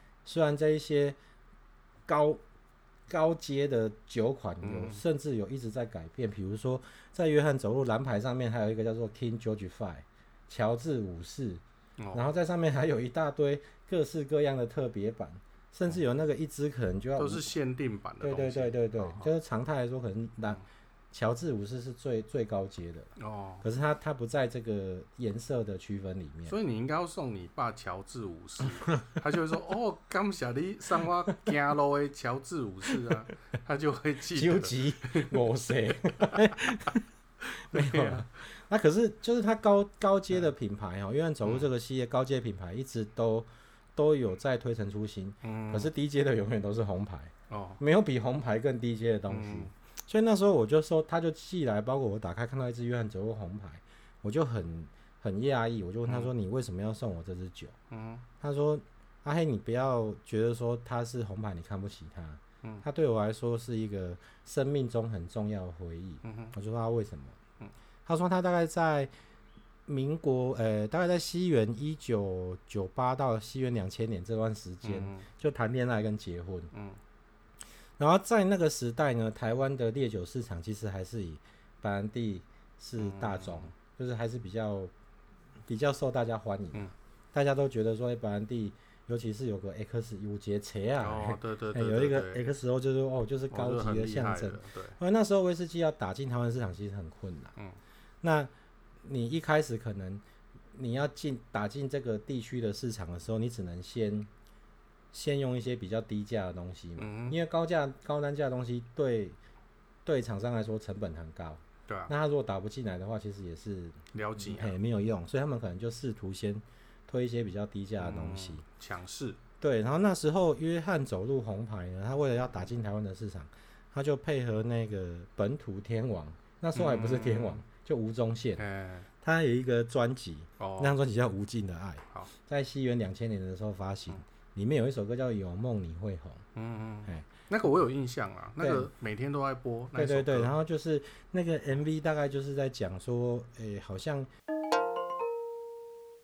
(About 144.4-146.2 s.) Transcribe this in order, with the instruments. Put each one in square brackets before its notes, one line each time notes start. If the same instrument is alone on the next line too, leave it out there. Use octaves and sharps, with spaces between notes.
[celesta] D#4 D#5
G#5
[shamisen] F3 [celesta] A#4 A#5
[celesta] C5 C6
C6
A#4 A#5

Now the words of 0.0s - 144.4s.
虽然这一些高 高阶的酒款有、嗯甚至有一直在改变，比如说在约翰走路蓝牌上面还有一个叫做 King George Five 乔治五世，哦。然后在上面还有一大堆各式各样的特别版，甚至有那个一支可能就要都是限定版的对对，对对对，哦就是常态来说，可能蓝乔治五世是最最高阶的，哦，可是他他不在这个颜色的区分里面。所以你应该要送你爸乔治五世，他就会说哦，感谢你送我行路的乔治五世啊，他就会记得。究极我谁？没有对啊啦。那可是就是他高高阶的品牌哦，因为走入这个系列高阶品牌一直都都有在推陈出新，嗯，可是低阶的永远都是红牌。哦，没有比红牌更低阶的东西。嗯、所以那时候我就说，他就寄来，包括我打开看到一支约翰走过红牌，我就很很讶异，我就问他说：“你为什么要送我这支酒？”嗯，他说：“阿黑，你不要觉得说他是红牌，你看不起他。嗯，他对我来说是一个生命中很重要的回忆。嗯哼，我就问他为什么？嗯，他说他大概在。”民国，呃，大概在西元一九九八到西元两千年这段时间，嗯、就谈恋爱跟结婚。嗯，然后在那个时代呢，台湾的烈酒市场其实还是以白兰地是大宗，嗯、就是还是比较比较受大家欢迎。嗯，大家都觉得说，白兰地，尤其是有个 X 五节车啊，哦，对对有一个 XO 就是哦，就是高级的象征。对，因为那时候威士忌要打进台湾市场其实很困难。嗯，那。你一开始可能你要进打进这个地区的市场的时候，你只能先先用一些比较低价的东西嘛，嗯、因为高价高单价的东西对对厂商来说成本很高，对啊，那他如果打不进来的话，其实也是了解、啊，哎，没有用，所以他们可能就试图先推一些比较低价的东西，强势、嗯，对，然后那时候约翰走入红牌呢，他为了要打进台湾的市场，他就配合那个本土天王，那时候还不是天王。嗯。就吴宗宪，嗯、他有一个专辑，哦、那张专辑叫《无尽的爱》，好。在西元两千年的时候发行，嗯、里面有一首歌叫《有梦你会红》，嗯嗯，哎那个我有印象啊，那个每天都在播，对对对，然后就是那个 MV 大概就是在讲说，诶、欸，好像